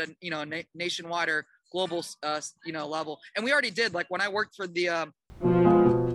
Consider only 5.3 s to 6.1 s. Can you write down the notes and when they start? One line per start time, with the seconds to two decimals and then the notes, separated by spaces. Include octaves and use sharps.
5.43 B2 F3
5.65 G#3 B3 F4
5.85 B2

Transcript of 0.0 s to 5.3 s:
a you know na- nationwide or global uh, you know level. And we already did. Like when I worked for the um,